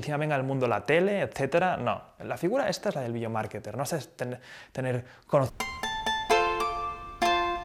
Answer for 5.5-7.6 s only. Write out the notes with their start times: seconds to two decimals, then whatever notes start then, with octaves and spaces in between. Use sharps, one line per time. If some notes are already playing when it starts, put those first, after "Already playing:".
5.60 C6
5.83 A5
6.06 A5
6.30 F4 A4 C5 C6
6.60 D6
7.22 F4 C5 A5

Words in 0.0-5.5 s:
encima venga al mundo la tele, etcétera. No, la figura esta es la del videomarketer, no es tener, tener